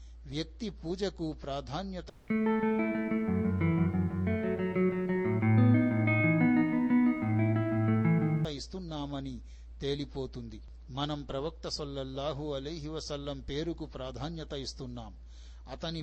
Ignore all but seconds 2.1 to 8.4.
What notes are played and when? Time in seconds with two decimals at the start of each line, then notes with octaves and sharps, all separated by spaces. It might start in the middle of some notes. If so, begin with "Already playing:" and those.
2.30 A3
2.46 A4
2.63 A3
2.79 E4
2.95 A3
3.11 A3
3.28 F#2
3.45 F#2
3.61 E3
3.78 F#2
3.94 F#2
4.10 F#2
4.27 A3
4.43 F#3
4.59 F#3
4.76 F#3
4.92 F#3
5.09 F#3
5.25 A2
5.42 A2
5.58 B3
5.74 D#4
5.91 A2
6.07 D#4
6.24 E3
6.41 B3
6.56 D#4
6.73 B3
6.90 B3
7.06 D#4
7.22 A2
7.39 E4
7.56 E4
7.72 A2
7.88 A3
8.05 E3
8.21 D#3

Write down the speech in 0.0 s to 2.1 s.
వ్యక్తి పూజకు ప్రాధాన్యత